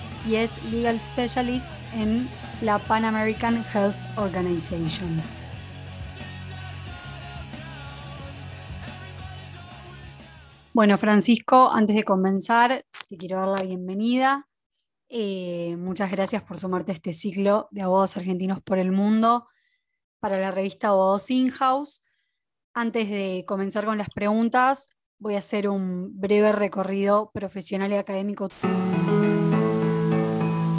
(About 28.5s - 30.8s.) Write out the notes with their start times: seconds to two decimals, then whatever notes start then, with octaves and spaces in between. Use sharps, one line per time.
28.63 A2 F#3
28.93 E3
29.08 G#3
29.23 E3
29.52 A2 A3
29.82 E3
30.12 A2
30.41 E3